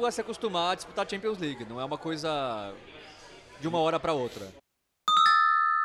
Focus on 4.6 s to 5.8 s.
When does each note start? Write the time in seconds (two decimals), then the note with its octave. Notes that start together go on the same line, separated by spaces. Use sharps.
5.08 D#6
5.17 E6
5.26 A6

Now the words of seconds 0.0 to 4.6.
a se acostumar a disputar a Champions League, não é uma coisa de uma hora para outra.